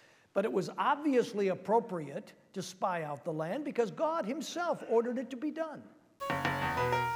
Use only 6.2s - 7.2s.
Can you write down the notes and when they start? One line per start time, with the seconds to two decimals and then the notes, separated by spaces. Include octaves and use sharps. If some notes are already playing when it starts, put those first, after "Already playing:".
Already playing: C#5
6.30 F#1
6.45 F#1
6.62 E2
6.77 B2 B4
6.92 A#4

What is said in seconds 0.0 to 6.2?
But it was obviously appropriate to spy out the land because God Himself ordered it to be done.